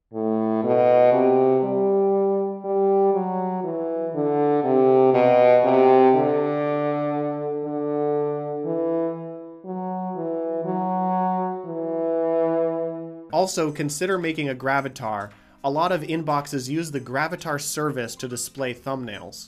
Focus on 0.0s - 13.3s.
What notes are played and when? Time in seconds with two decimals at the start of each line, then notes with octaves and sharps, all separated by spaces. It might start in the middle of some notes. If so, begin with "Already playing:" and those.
0.14 A2
0.63 B2
1.13 C3
1.64 G3
2.64 G3
3.14 F#3
3.64 E3
4.15 D3
4.64 C3
5.14 B2
5.64 C3
6.15 D3
7.65 D3
8.66 E3
9.65 F#3
10.16 E3
10.65 F#3
11.65 E3